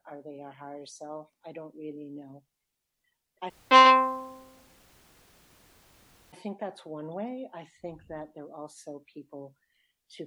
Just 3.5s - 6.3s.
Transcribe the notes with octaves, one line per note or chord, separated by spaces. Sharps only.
C4